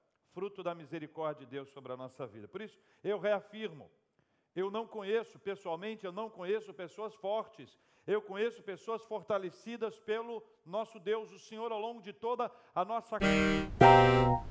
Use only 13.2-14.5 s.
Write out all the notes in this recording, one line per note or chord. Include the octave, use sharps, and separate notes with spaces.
D#3 G3
B2 C4 G4 F5 G5 A#5